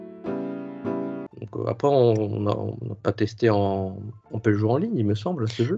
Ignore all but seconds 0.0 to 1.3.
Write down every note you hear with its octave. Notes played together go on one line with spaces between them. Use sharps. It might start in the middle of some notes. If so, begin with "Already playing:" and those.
Already playing: F#3 A3 E4
C#3 G3 B3 E4
C#3 G3 B3 E4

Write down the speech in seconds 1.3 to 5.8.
Donc, euh, après, on n'a pas testé en. On peut le jouer en ligne, il me semble, ce jeu.